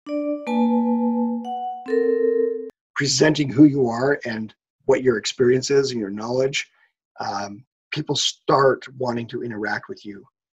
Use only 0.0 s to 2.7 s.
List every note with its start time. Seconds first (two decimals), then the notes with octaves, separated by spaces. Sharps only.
0.06 D4 D5
0.47 A#3 B4 G#5 A5
1.45 F#5
1.86 C4 A4 A#4